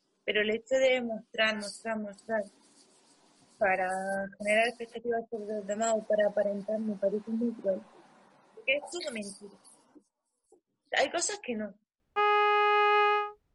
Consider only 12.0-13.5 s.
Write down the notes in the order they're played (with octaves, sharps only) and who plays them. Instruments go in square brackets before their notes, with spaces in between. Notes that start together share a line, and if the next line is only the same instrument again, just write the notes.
[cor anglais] G#4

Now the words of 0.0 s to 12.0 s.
Pero el hecho de mostrar, mostrar, mostrar para generar expectativas sobre los demás o para aparentar me parece muy cruel. Porque es todo mentira. Hay cosas que no,